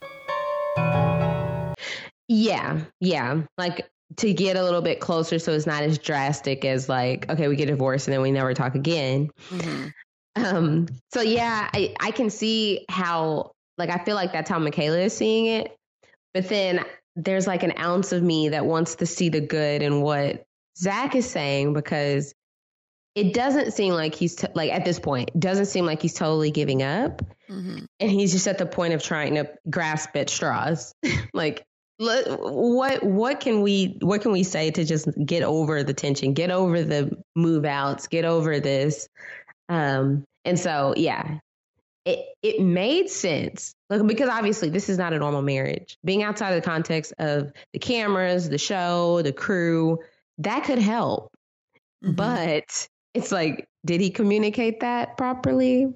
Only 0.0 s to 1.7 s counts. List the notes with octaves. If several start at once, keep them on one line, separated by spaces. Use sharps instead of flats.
C#5 D6
C#5 D5 A#5 C6 C#6
B2 E3 D5 F#5 C#6 D#7
E2 A2 C3 G#5
F#4 E5 G#5 A#5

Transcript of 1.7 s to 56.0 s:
Yeah. Yeah. Like to get a little bit closer so it's not as drastic as like, okay, we get divorced and then we never talk again. hmm Um, so yeah, I, I can see how like I feel like that's how Michaela is seeing it. But then there's like an ounce of me that wants to see the good in what Zach is saying because it doesn't seem like he's t- like at this point, doesn't seem like he's totally giving up. Hmm And he's just at the point of trying to grasp at straws. like let, what what can we what can we say to just get over the tension, get over the move outs, get over this? Um, and so yeah, it it made sense. Look, because obviously this is not a normal marriage. Being outside of the context of the cameras, the show, the crew, that could help. Mhm. But it's like, did he communicate that properly?